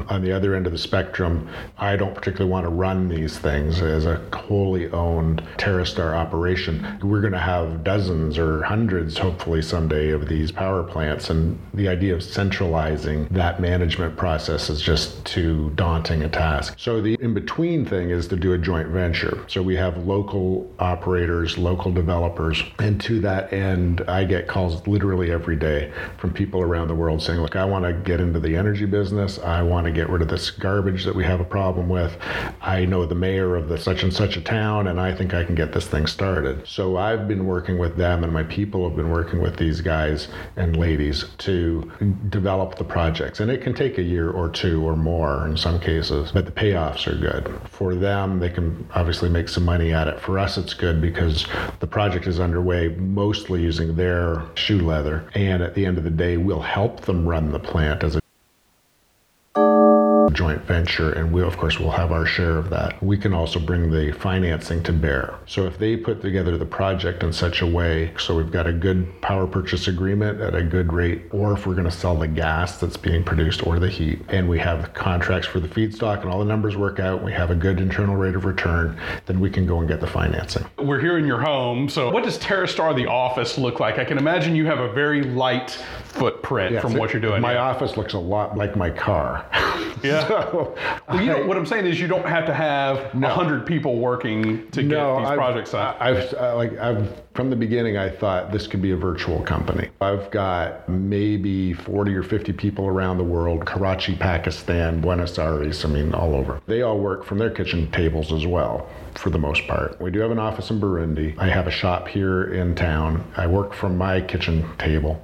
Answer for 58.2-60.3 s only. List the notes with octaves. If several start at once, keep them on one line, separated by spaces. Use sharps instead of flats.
A3 D#4 G#4 D5 F#5 D6